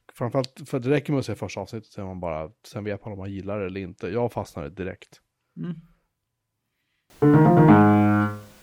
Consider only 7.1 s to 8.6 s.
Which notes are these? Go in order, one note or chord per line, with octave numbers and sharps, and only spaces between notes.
D3
D#3
F3
D#3
G#2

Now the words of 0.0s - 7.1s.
Framförallt, för det räcker med att se första avsnittet, sen, man bara, sen vet man om man gillar det eller inte. Jag fastnade direkt. Mm.